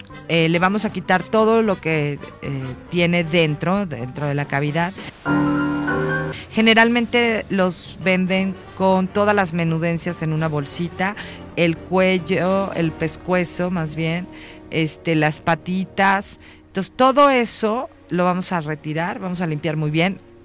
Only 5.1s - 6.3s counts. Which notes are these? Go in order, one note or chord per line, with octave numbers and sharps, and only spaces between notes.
D2 D3 F#3 B3 F6
E6
F6
D#2 D#3 G3 C4 F#6
G6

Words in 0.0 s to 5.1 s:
eh, le vamos a quitar todo lo que eh, tiene dentro, dentro de la cavidad.